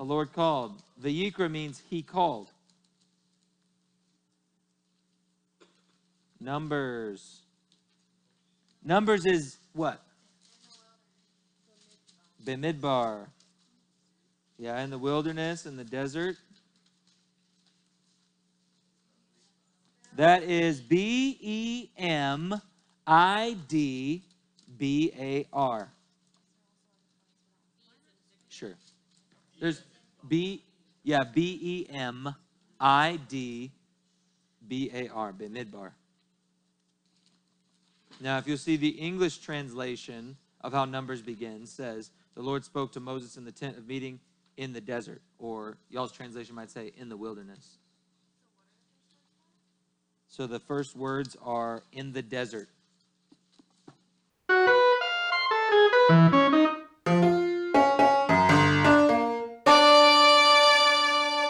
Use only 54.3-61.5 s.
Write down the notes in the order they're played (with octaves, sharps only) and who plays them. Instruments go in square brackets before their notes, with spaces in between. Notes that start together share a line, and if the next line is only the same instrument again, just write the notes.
[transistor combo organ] F#4
B4
F5
C6
A4
G#4
B4
E3
C#4
D#4
[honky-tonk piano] F3
F4
C#4
C#4
F#2
G1
D4
A#3
[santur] D4 [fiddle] D5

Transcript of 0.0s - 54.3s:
Lord called. The Vayikra means he called. Numbers. Numbers is what? Bemidbar. Yeah, in the wilderness, in the desert. That is B E M I D B A R. Sure. There's B, yeah, B E M I D B A R, Bemidbar. Now, if you'll see the English translation of how Numbers begins, says, The Lord spoke to Moses in the tent of meeting in the desert, or y'all's translation might say, in the wilderness. So the first words are in the desert.